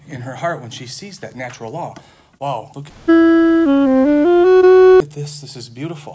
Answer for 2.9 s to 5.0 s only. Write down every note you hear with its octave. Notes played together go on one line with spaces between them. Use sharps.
E4
C#4
C4
D4
F4
F#4
F#4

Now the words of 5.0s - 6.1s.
at this. This is beautiful.